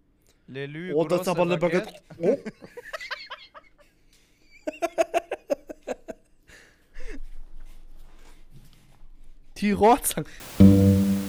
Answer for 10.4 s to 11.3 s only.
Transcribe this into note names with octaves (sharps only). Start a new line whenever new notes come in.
G2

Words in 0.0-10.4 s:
Lelü, Oh, das ist aber eine Baguette. Oh. Die Rohrzange.